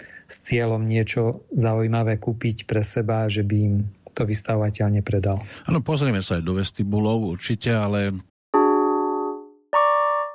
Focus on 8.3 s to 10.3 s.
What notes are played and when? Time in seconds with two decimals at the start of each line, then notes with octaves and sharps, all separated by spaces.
8.54 D4 F#4 G#4
9.73 D5 A#5 C#6 D6